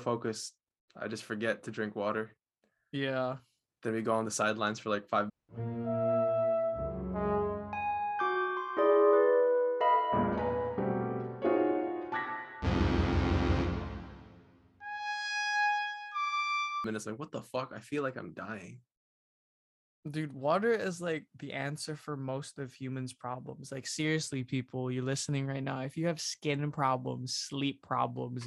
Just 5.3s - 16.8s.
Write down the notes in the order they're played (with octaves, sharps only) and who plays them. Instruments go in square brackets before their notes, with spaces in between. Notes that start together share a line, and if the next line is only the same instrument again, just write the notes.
[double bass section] A#2 A#3
[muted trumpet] E5
[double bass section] C#2 F#2
[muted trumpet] G#3
[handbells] G#5
F#4 D6 G6
C6
E4 G#4 D5
B4
A4 D#5 F5 B5
[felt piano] A1 E2 G2 A#2
B4 G#5 A#5
B2 G3 A3 C4 G4
D#4 F4 F#4 G#4 C5 C#5
A5 D6 F#6 G#6 A#6 B6
[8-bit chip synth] C2 F2 G#2
[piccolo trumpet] G#5
D6